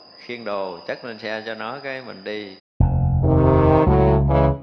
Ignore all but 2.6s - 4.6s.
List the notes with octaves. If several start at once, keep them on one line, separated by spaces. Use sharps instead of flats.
F1 D#2
C3 D#3
C#2 A2 F#3
C#3 E3 G#3